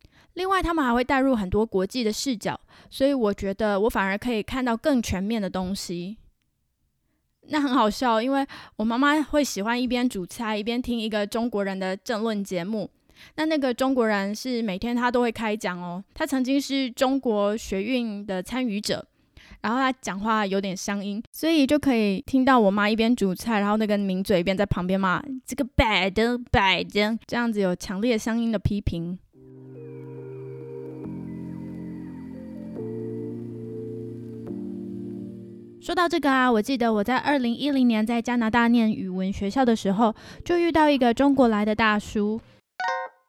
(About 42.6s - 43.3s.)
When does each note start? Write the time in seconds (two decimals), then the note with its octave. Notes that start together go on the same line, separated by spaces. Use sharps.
42.80 F#5
42.84 A#5
42.88 C5